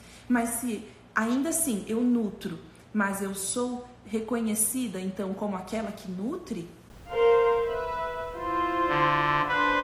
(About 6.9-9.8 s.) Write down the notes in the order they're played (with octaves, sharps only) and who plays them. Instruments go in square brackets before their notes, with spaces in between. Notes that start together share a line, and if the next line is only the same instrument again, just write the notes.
[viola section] A#4 C5 F5
B4 E5
E4 F4 C5
[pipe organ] D3
[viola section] D4 C5 [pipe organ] B4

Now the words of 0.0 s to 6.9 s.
Mas se ainda assim eu nutro, mas eu sou reconhecida então como aquela que nutre,